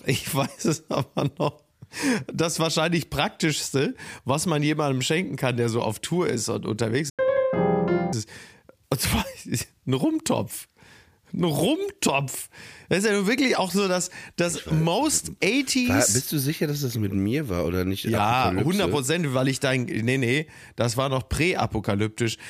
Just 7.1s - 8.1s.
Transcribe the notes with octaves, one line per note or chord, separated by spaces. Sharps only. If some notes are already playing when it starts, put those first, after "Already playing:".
C5
C#5
C5
F2 C3 E3 G3 G#4
F4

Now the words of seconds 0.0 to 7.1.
Ich weiß es aber noch. Das wahrscheinlich praktischste, was man jemandem schenken kann, der so auf Tour ist und unterwegs